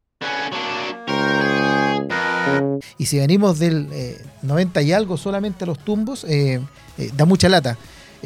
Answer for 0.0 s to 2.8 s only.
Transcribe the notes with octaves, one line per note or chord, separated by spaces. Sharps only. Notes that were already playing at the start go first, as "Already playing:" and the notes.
D3 C#4 B4
F#3 A#3 D4
C#2 A#4 C5 G5 C#6
G#4
F2 A#4 B4 D#5
C#3